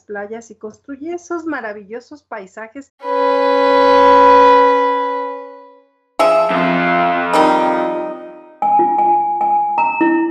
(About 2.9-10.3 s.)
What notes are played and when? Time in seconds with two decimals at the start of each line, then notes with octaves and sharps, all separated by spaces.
3.04 C#4 B4
6.19 F3 G#4 E5
6.51 F2 F4
7.33 D#3 G3 D#4
8.62 G#5
8.79 F4
8.98 G#5
9.41 G#5
9.78 A#5
10.01 E4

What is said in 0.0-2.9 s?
playas y construye esos maravillosos paisajes